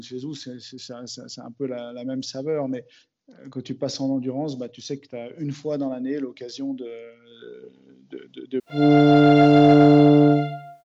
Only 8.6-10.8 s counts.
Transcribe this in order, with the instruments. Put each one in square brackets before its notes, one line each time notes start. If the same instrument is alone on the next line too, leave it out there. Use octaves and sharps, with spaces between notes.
[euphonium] D3 [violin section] F5